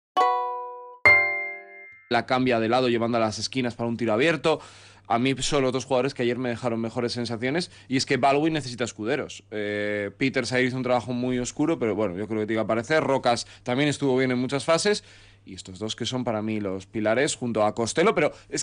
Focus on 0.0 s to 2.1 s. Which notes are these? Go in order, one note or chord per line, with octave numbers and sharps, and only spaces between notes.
F#4 B4
G3 F4 C7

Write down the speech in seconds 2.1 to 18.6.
la cambia de lado llevando a las esquinas para un tiro abierto. A mí son los dos jugadores que ayer me dejaron mejores sensaciones y es que Baldwin necesita escuderos. Eh, Peters ahí hizo un trabajo muy oscuro, pero bueno, yo creo que tiene que aparecer. Rocas también estuvo bien en muchas fases y estos dos que son para mí los pilares junto a Costello, pero es